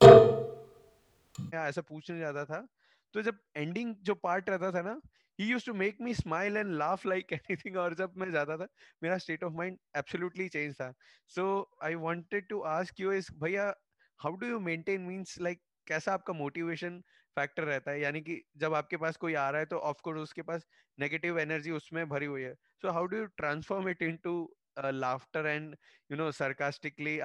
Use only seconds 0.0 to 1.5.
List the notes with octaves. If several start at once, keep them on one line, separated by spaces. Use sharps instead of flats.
C3 A3 A#3 F4 G#4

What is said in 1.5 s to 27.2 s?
या ऐसा पूछने जाता था तो जब एंडिंग जो पार्ट रहता था ना ही use to make me smile and laugh like anything और जब मैं जाता था, मेरा state of mind absolutely change था. So I wanted to ask you is भैया how do you maintain means like कैसा आपका मोटिवेशन फैक्टर रहता है? यानी कि जब आपके पास कोई आ रहा है तो ऑफकोर्स उसके पास नेगेटिव एनर्जी उसमें भरी हुई है. So how do you transform it into laughter and you know sarcastically